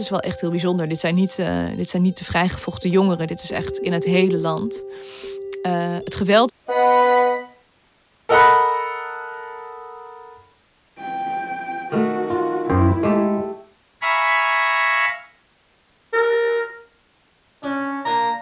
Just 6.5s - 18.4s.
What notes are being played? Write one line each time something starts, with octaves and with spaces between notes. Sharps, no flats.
B3 D#5 F#5 B5
A4 A#4 D#5 F#5 A#5 B5
G5
D#3 A3 F#4
F4
F#2 E4 C5 G5
G#3 A3 G4 A4
E5 F5 G#5 A#5 B5 C#6
A#4
C#4 D4
A#3 D4 G#5 A#5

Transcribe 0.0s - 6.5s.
is wel echt heel bijzonder. Dit zijn niet, uh, dit zijn niet de vrijgevochten jongeren. Dit is echt in het hele land. Uh, het geweld